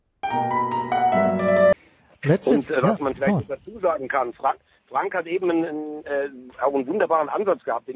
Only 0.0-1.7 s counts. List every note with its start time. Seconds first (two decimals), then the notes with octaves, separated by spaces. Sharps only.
0.23 G5
0.30 B2 A#3 A#5
0.51 B5
0.71 A#5
0.92 F#5
1.12 G2 F#3 A#3 E5
1.39 D5
1.48 E5
1.56 D5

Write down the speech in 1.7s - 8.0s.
Letzte, Und äh, was man vielleicht oh. dazu sagen kann, Frank, Frank hat eben einen, äh, auch einen wunderbaren Ansatz gehabt, den